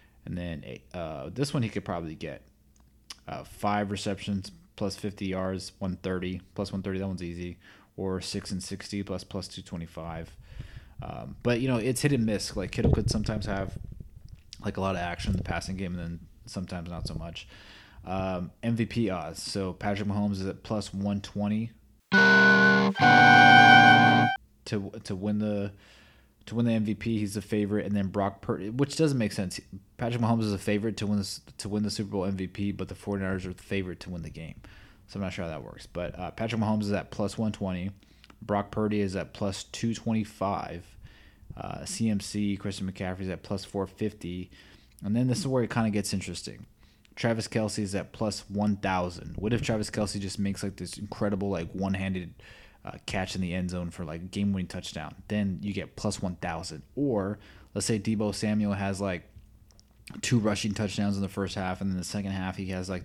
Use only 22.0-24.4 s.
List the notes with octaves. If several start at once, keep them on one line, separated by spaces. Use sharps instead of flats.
G3 A#4 F#6
A#2 D3 B3 F#5 G5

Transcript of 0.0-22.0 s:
And then uh, this one he could probably get uh, five receptions plus 50 yards, 130 plus 130. That one's easy. Or six and 60 plus plus 225. Um, but you know it's hit and miss. Like Kittle could sometimes have like a lot of action in the passing game, and then sometimes not so much. Um, MVP odds. So Patrick Mahomes is at plus 120